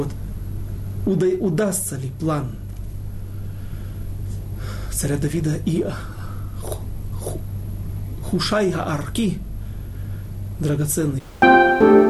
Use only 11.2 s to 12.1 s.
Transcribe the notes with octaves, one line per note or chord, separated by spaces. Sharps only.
C4 F4 G5
A3 D4 G4 A4